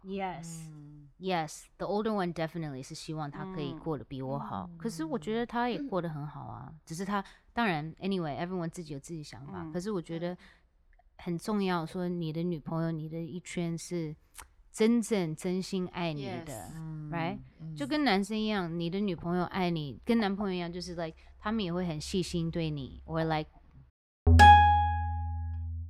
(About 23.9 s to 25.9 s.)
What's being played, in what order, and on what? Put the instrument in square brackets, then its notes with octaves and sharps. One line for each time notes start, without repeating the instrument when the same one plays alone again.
[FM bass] E2
[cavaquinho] G#5